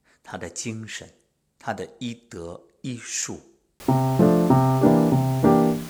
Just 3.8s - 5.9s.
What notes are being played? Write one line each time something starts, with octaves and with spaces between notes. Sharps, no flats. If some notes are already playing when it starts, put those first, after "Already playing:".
C3
F3 A3 D4
C3
E3 A#3 D4 G4
C3
E3 A#3 D4 G4